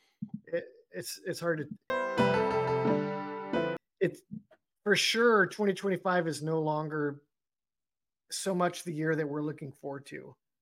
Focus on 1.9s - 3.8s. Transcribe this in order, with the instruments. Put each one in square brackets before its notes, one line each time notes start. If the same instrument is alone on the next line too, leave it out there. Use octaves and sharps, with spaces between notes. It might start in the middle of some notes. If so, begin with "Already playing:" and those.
Already playing: [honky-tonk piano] G3 B3 E4 [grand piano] C5
[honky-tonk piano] F2 C3 G3 [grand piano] B4
[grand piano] A4
A4
A4
[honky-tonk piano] D3 G3 D4
[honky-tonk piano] D3 F3 C4 E4 [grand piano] B4